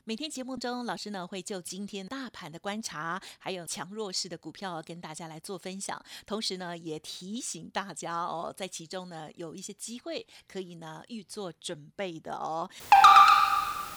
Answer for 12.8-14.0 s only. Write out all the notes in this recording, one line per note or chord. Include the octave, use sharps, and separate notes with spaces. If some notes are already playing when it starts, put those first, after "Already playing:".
G5
D6
D6
D#6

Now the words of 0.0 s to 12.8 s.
每天节目中，老师呢会就今天大盘的观察，还有强弱势的股票跟大家来做分享，同时呢也提醒大家哦，在其中呢有一些机会可以呢预做准备的哦。